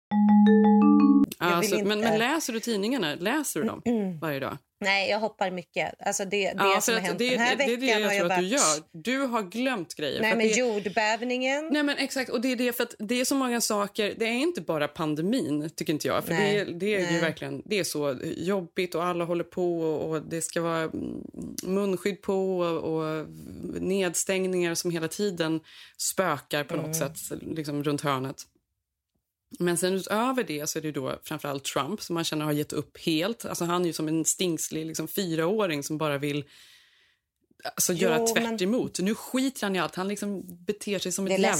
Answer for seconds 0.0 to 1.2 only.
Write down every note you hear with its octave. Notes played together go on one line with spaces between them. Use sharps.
G#3
G#3
A4
G#3
D4
C#4